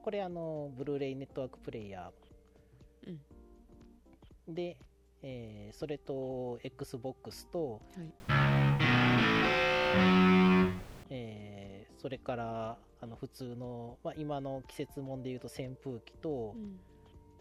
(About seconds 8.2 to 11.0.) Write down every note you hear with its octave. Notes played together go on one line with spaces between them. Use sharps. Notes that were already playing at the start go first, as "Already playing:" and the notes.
C#2
B2 D#3
E3 A3
F#4 C5
F#2 F#3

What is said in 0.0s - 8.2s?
これあのブルーレイネットワークプレイヤうん。ーで、えーそれと XBOX と、はい。